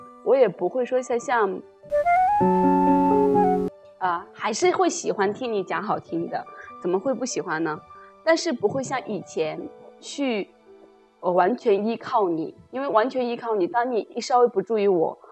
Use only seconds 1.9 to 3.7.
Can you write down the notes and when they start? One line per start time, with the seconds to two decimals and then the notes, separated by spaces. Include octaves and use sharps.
1.92 D5
2.05 F5
2.16 F#5
2.28 G#5
2.40 F#3 A5
2.63 C#4
2.87 C#4
3.11 G#4
3.34 F#3 G#5
3.44 F#5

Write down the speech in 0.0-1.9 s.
我也不会说像像，